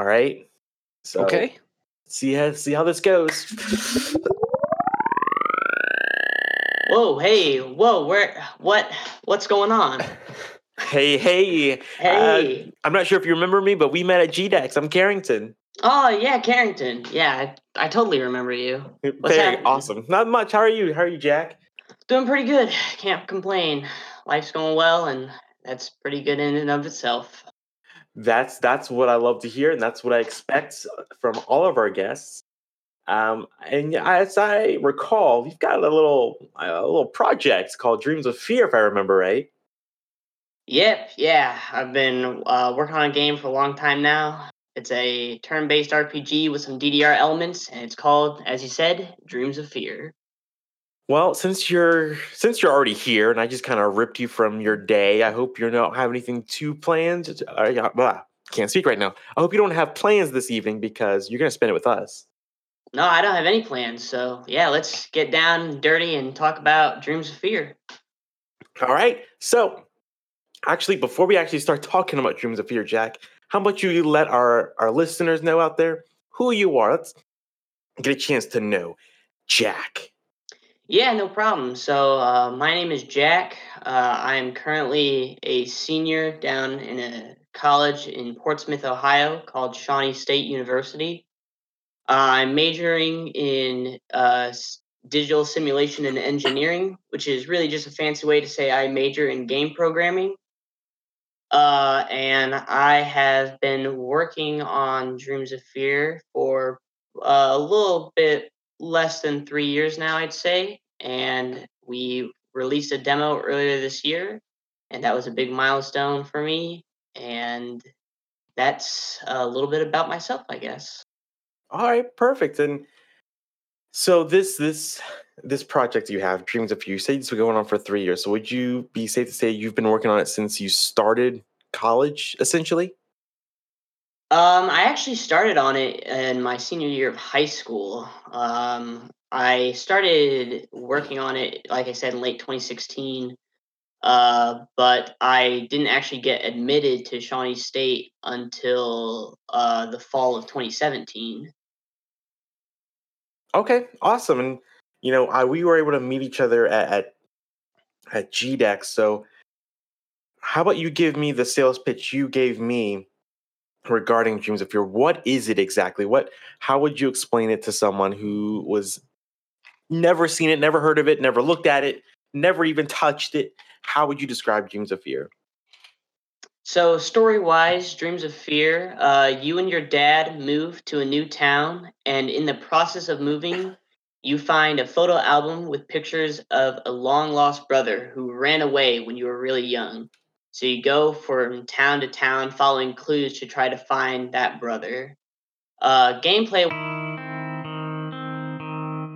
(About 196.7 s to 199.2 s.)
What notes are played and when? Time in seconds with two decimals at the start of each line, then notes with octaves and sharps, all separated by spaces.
196.71 D#3 E4
197.17 C4
197.65 D#3
198.12 C4
198.60 D#3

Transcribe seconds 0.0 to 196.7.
right. So okay. see how see how this goes. Whoa, hey, whoa, where, what, what's going on? Hey, hey. Hey. Uh, I'm not sure if you remember me, but we met at GDEX. I'm Carrington. oh, yeah, Carrington. Yeah, I, I totally remember you. What's Very happening? awesome. Not much. How are you? How are you, Jack? Doing pretty good. Can't complain. Life's going well, and that's pretty good in and of itself. That's that's what I love to hear, and that's what I expect from all of our guests. Um, and as I recall, you've got a little a little project called Dreams of Fear, if I remember right. Yep, yeah, I've been uh, working on a game for a long time now. It's a turn based RPG with some DDR elements, and it's called, as you said, Dreams of Fear. Well, since you're since you're already here, and I just kind of ripped you from your day, I hope you don't have anything too planned. Uh, blah, can't speak right now. I hope you don't have plans this evening because you're gonna spend it with us. No, I don't have any plans, so yeah, let's get down dirty and talk about Dreams of Fear. All right. So, actually, before we actually start talking about Dreams of Fear, Jack, how about you let our our listeners know out there who you are? Let's get a chance to know Jack. Yeah, no problem. So, uh, my name is Jack. Uh, I'm currently a senior down in a college in Portsmouth, Ohio called Shawnee State University. Uh, I'm majoring in uh, digital simulation and engineering, which is really just a fancy way to say I major in game programming. Uh, and I have been working on Dreams of Fear for uh, a little bit less than three years now, I'd say. And we released a demo earlier this year, and that was a big milestone for me. And that's a little bit about myself, I guess. All right, perfect. And so this this this project you have, Dreams of you say it's been going on for three years. So would you be safe to say you've been working on it since you started college, essentially? Um, I actually started on it in my senior year of high school. Um, I started working on it, like I said, in late 2016. Uh, but I didn't actually get admitted to Shawnee State until uh, the fall of 2017. Okay, awesome. And you know, I, we were able to meet each other at at, at GDEX. So, how about you give me the sales pitch you gave me regarding Dreams of Fear? What is it exactly? What? How would you explain it to someone who was never seen it, never heard of it, never looked at it, never even touched it? How would you describe Dreams of Fear? So, story wise, Dreams of Fear, uh, you and your dad move to a new town, and in the process of moving, you find a photo album with pictures of a long lost brother who ran away when you were really young. So, you go from town to town following clues to try to find that brother. Uh, gameplay